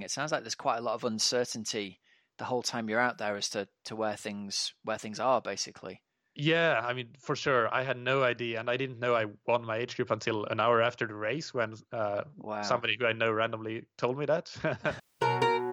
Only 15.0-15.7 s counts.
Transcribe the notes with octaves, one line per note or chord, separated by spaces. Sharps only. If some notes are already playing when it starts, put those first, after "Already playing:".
B2 F#3 A#4
A#4